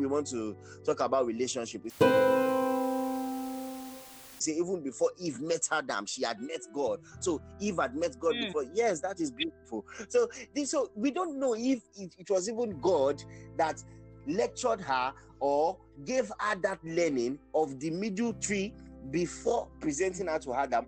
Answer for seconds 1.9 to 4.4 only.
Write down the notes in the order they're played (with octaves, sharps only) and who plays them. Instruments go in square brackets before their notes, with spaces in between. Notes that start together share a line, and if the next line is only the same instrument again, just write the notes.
[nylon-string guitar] C4 B4 C5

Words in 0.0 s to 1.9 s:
we want to talk about relationship, we